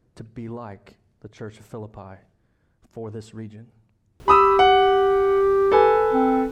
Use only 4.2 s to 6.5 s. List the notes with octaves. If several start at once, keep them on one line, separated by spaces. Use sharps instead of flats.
G4 B5 D#6 E6
F#5
A4 B4 G#5
C4